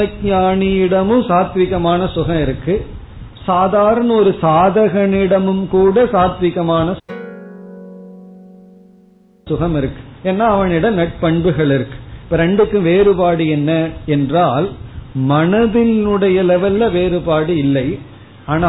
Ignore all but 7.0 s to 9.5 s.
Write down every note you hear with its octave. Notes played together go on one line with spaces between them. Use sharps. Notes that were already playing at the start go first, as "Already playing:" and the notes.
F#3 G#3 A#3 A#4 B4 C#5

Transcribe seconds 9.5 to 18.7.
சுகம் இருக்கு. ஏன்னா அவனிடம் நட்பண்புகள் இருக்கு. இப்ப ரெண்டுக்கும் வேறுபாடு என்ன என்றால் மனதினுடைய லெவல்ல வேறுபாடு இல்லை. ஆனா